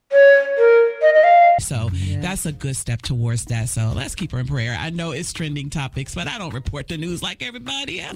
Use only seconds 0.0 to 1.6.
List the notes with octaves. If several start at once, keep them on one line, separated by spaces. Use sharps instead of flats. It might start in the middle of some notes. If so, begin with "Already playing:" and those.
C#5
A#4
D#5
D#5
F5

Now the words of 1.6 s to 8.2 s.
So Yeah. that's a good step towards that. So let's keep her in prayer. I know it's trending topics, but I don't report the news like everybody else.